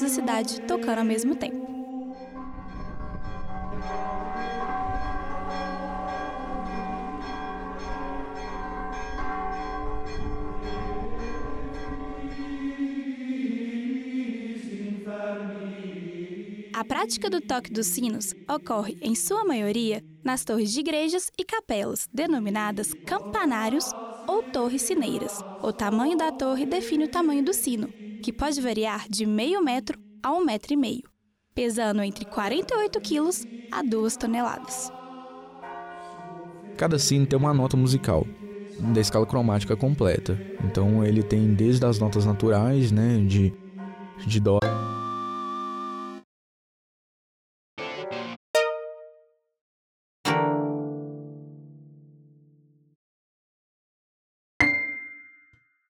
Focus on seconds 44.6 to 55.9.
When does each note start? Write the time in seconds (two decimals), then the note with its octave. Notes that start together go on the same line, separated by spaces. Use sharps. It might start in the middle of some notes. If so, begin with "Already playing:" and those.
44.62 A2 G#3 C4 F4 C5 C#5 F5 D6
47.79 F2 A2 A4 D5
47.96 F#3 G3
48.12 A#2 C5
48.55 A#4 D#5
50.25 D3 E3 A3 A#3 G4 A#4
54.60 C7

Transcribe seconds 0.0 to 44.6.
da cidade tocando ao mesmo tempo. A prática do toque dos sinos ocorre, em sua maioria, nas torres de igrejas e capelas, denominadas campanários ou torres sineiras. O tamanho da torre define o tamanho do sino, que pode variar de meio metro a um metro e meio, pesando entre 48 quilos a 2 toneladas. Cada sino tem uma nota musical da escala cromática completa. Então ele tem desde as notas naturais, né, de de Dó